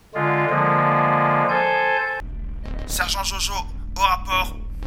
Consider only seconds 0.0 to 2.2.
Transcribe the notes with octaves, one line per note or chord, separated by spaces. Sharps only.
D3 G#3 F4
D3 F3 G#3 A#3
A4 C5 G#5 G6